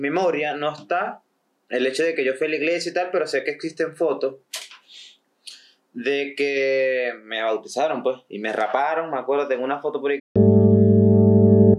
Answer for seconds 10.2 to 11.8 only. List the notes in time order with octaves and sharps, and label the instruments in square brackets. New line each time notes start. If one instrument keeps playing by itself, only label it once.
[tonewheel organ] G#2 G3 A3